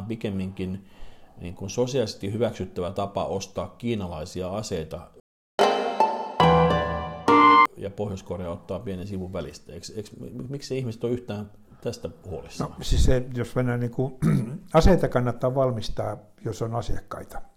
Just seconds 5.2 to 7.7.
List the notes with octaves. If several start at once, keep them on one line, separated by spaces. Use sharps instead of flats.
G#3 A#3 C4
A5
D#2 E3 F#5 G5 B5 C6
D5
D4 A#4 A#5 C6 D6